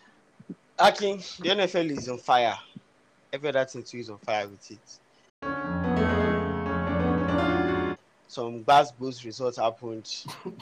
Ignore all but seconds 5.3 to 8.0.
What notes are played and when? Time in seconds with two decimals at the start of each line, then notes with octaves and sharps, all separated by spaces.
5.42 D3 C#4
5.64 F2
5.84 F2 B3
5.97 A3
6.04 F2 G#3
6.20 C#3 A3
6.45 C#3
6.66 F2 C#4
6.86 F2 D4
7.00 B3
7.07 G#2 C#4
7.18 C#4
7.28 G#2 D4
7.38 F4
7.48 G#2 F#4
7.68 G#2 F#4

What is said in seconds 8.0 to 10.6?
some Glasgow's results happened